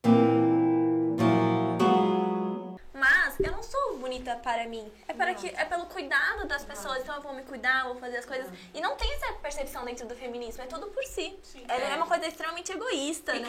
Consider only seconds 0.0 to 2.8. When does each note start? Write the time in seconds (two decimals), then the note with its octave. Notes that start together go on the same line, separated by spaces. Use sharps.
0.04 A#2 E3 A#3 C4
1.18 A#2 F3 F#3 E4
1.79 F#3 G#3 B3 F4 F#4 G#4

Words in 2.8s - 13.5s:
Mas eu não sou bonita para mim. É, para que, é pelo cuidado das pessoas. Então eu vou me cuidar, vou fazer as coisas. E não tem essa percepção dentro do feminismo. É tudo por si. Sim. É, é uma coisa extremamente egoísta, E né?